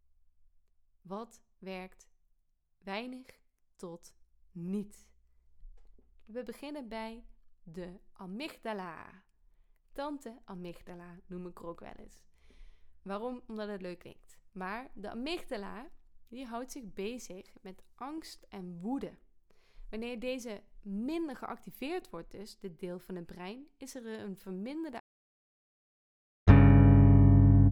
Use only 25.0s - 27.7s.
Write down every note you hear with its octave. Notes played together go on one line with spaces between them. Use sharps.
G1 G2 C#3